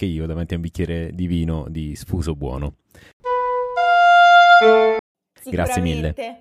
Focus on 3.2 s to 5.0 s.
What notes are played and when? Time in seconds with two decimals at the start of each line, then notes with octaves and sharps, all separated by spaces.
3.25 B4
3.77 F5
4.61 A3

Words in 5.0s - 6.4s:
Grazie mille.